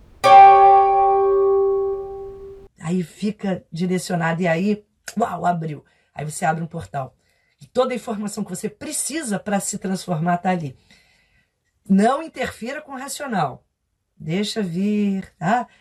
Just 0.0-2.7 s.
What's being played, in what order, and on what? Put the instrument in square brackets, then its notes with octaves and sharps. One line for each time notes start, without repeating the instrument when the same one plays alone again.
[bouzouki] G4 C#5 G5